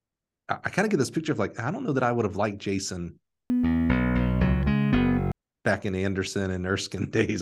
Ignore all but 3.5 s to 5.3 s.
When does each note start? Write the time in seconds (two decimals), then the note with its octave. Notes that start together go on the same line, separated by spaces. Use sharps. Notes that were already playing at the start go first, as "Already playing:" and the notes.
Already playing: B3
3.63 E2
3.89 B1
4.15 B1
4.41 C#2 F#3
4.66 C#3 G#3
4.93 F#1 B3